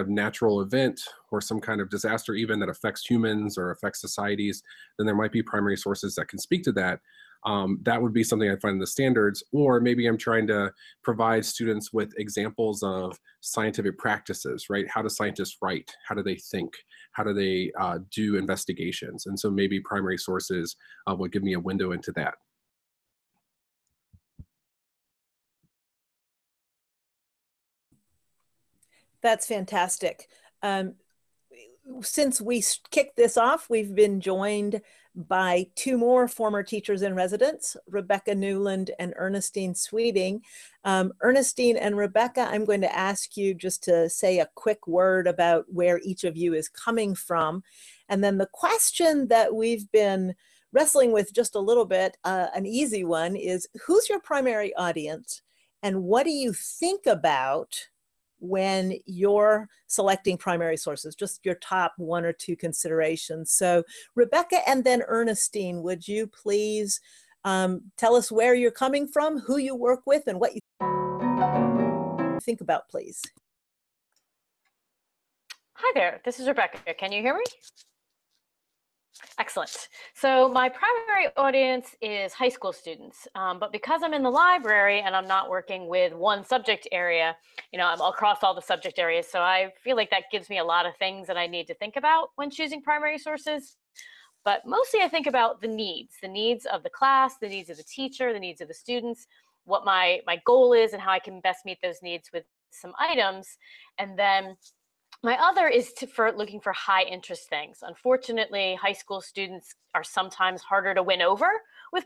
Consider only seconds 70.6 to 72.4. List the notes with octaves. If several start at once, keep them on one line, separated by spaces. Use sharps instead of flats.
D2 F#3 B5
D2 B3 A#5
D2 D3 F#5
A#2 C#4 D5
G2 E3 A#4
C#3 C4 E4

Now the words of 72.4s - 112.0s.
think about, please? Hi there, this is Rebecca. Can you hear me? Excellent. So my primary audience is high school students, um, but because I'm in the library and I'm not working with one subject area, you know, I'm across all the subject areas. So I feel like that gives me a lot of things that I need to think about when choosing primary sources. But mostly I think about the needs, the needs of the class, the needs of the teacher, the needs of the students, what my, my goal is and how I can best meet those needs with some items. And then my other is to, for looking for high interest things. Unfortunately, high school students are sometimes harder to win over with